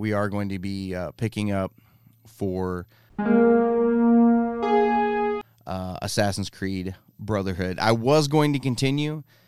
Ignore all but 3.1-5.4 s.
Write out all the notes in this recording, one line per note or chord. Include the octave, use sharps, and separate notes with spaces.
G#3
A#3
G#4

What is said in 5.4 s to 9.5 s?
uh, Assassin's Creed Brotherhood. I was going to continue